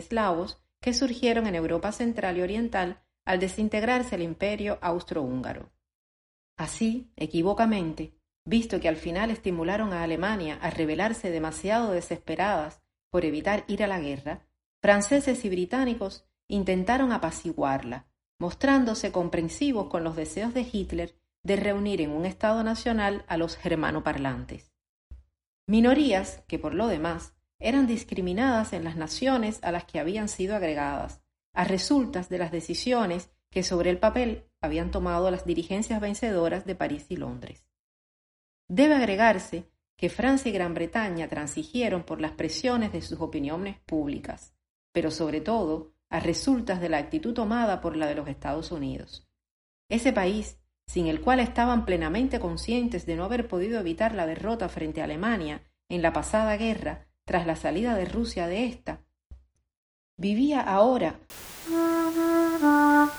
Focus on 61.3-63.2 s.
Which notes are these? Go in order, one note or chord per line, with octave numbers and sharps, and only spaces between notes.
E4
E4
D4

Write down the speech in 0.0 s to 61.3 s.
eslavos que surgieron en Europa central y oriental al desintegrarse el imperio austrohúngaro. Así, equivocamente, visto que al final estimularon a Alemania a rebelarse demasiado desesperadas por evitar ir a la guerra, franceses y británicos intentaron apaciguarla, mostrándose comprensivos con los deseos de Hitler de reunir en un Estado nacional a los germanoparlantes. Minorías que, por lo demás, eran discriminadas en las naciones a las que habían sido agregadas, a resultas de las decisiones que sobre el papel habían tomado las dirigencias vencedoras de París y Londres. Debe agregarse que Francia y Gran Bretaña transigieron por las presiones de sus opiniones públicas, pero sobre todo a resultas de la actitud tomada por la de los Estados Unidos. ese país, sin el cual estaban plenamente conscientes de no haber podido evitar la derrota frente a Alemania en la pasada guerra tras la salida de Rusia de ésta, vivía ahora